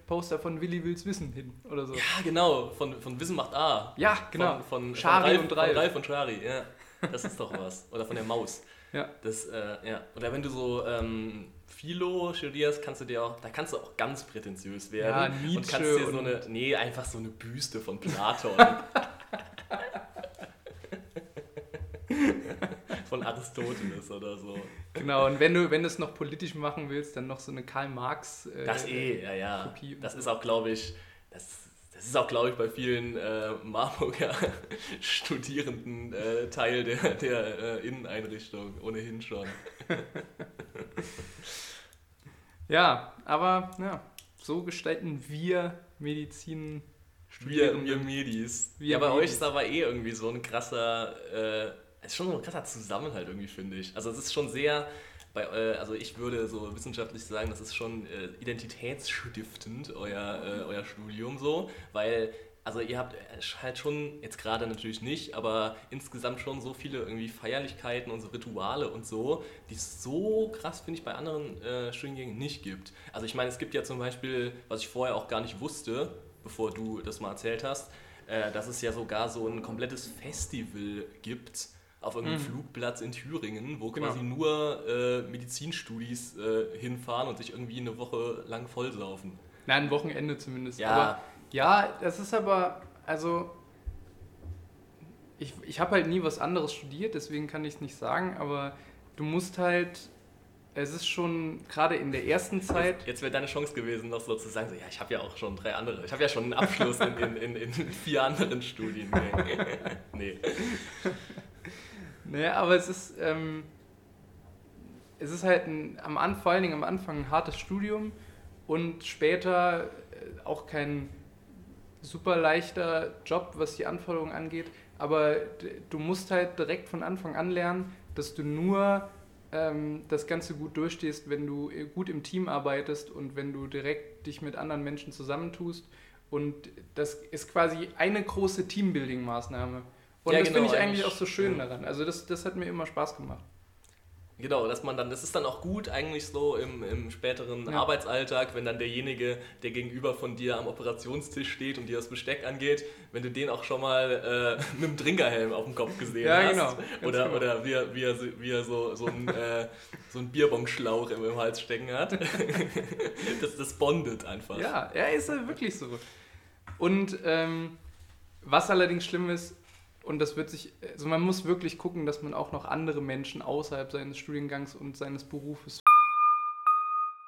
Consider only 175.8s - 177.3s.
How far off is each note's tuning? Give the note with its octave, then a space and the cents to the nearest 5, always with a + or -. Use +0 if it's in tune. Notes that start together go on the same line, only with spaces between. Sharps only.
D#6 -45
D#6 -10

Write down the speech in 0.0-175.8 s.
Poster von Willi Wills Wissen hin oder so. ja, genau, von, von Wissen macht A. Ja, genau. Von, von, Schari von und Ralf, Ralf. Von Ralf und Schari, ja. Das ist doch was. Oder von der Maus. Ja. Das, äh, ja. Oder wenn du so ähm, Philo studierst, kannst du dir auch, da kannst du auch ganz prätentiös werden. Ja, und Nietzsche kannst dir so und- eine, nee, einfach so eine Büste von Platon. von von Aristoteles oder so. Genau, und wenn du, wenn du es noch politisch machen willst, dann noch so eine Karl Marx. Äh, das eh, ja, ja. Kopie das ist auch, glaube ich, das, das ist auch, glaube ich, bei vielen äh, Marburger Studierenden äh, Teil der, der äh, Inneneinrichtung, ohnehin schon. ja, aber ja, so gestalten wir Medizin. Wir, wir Medis. Wir ja, bei Medis. euch ist aber eh irgendwie so ein krasser, äh, ist schon so ein krasser Zusammenhalt irgendwie, finde ich. Also es ist schon sehr, bei, äh, also ich würde so wissenschaftlich sagen, das ist schon äh, identitätsstiftend, euer, äh, euer Studium so, weil also ihr habt halt schon, jetzt gerade natürlich nicht, aber insgesamt schon so viele irgendwie Feierlichkeiten und so Rituale und so, die es so krass, finde ich, bei anderen äh, Studiengängen nicht gibt. Also ich meine, es gibt ja zum Beispiel, was ich vorher auch gar nicht wusste, bevor du das mal erzählt hast, äh, dass es ja sogar so ein komplettes Festival gibt auf irgendeinem mhm. Flugplatz in Thüringen, wo genau. quasi nur äh, Medizinstudis äh, hinfahren und sich irgendwie eine Woche lang vollsaufen. Nein, ein Wochenende zumindest. Ja, aber, ja das ist aber, also ich, ich habe halt nie was anderes studiert, deswegen kann ich es nicht sagen, aber du musst halt es ist schon gerade in der ersten Zeit. Jetzt, jetzt wäre deine Chance gewesen, noch so zu sagen: so, Ja, ich habe ja auch schon drei andere. Ich habe ja schon einen Abschluss in, in, in, in, vier anderen Studien. Nee. nee. Naja, aber es ist, ähm, es ist halt ein, am Anfang, vor allen Dingen am Anfang ein hartes Studium und später äh, auch kein super leichter Job, was die Anforderungen angeht. Aber du musst halt direkt von Anfang an lernen, dass du nur ähm, das Ganze gut durchstehst, wenn du äh, gut im Team arbeitest und wenn du direkt dich mit anderen Menschen zusammentust. Und das ist quasi eine große Teambuilding-Maßnahme. Und ja, das genau, finde ich eigentlich auch so schön ja. daran. Also das, das hat mir immer Spaß gemacht. Genau, dass man dann, das ist dann auch gut eigentlich so im, im späteren ja. Arbeitsalltag, wenn dann derjenige, der gegenüber von dir am Operationstisch steht und dir das Besteck angeht, wenn du den auch schon mal äh, mit dem Trinkerhelm auf dem Kopf gesehen ja, hast. Genau, oder genau. oder wie er, wie er, wie er so, so einen äh, so ein Bierbonschlauch im, im Hals stecken hat. das, das bondet einfach. Ja, er ist ja wirklich so. Und ähm, was allerdings schlimm ist, und das wird sich, also man muss wirklich gucken, dass man auch noch andere Menschen außerhalb seines Studiengangs und seines Berufes